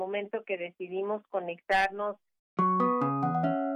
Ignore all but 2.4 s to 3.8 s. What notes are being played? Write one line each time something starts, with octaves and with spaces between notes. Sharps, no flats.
F#3 C#6
B3 D#6
C#3 D#6
E2 F#5
F#5
C#4 E5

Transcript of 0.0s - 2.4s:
momento que decidimos conectarnos